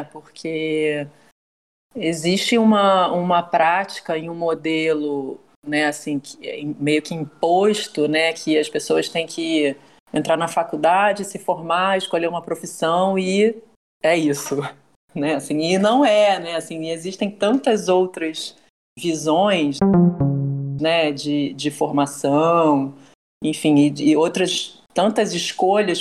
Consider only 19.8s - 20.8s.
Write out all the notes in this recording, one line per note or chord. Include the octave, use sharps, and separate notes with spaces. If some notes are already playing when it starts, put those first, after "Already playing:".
G3
F3
C#3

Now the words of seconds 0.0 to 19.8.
Porque existe uma, uma prática e um modelo, né, assim, meio que imposto, né, que as pessoas têm que entrar na faculdade, se formar, escolher uma profissão e é isso, né? Assim, e não é, né? Assim, existem tantas outras visões,